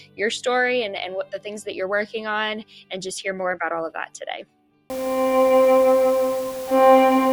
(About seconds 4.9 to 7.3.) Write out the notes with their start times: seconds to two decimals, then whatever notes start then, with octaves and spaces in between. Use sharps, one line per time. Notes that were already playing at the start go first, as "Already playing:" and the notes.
Already playing: C4
6.70 C4